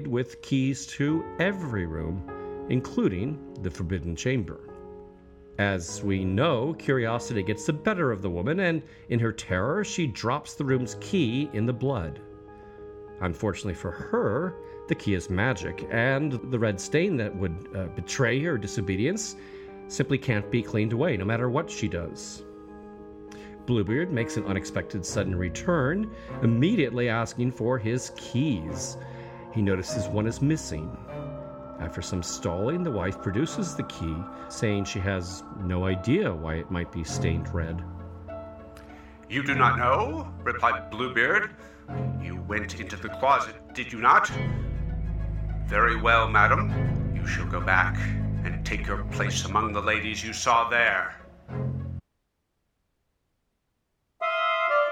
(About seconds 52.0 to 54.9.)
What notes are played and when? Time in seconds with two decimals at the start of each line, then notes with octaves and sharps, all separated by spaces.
54.22 E5 F5 C6 D#6
54.70 D5 D6 F6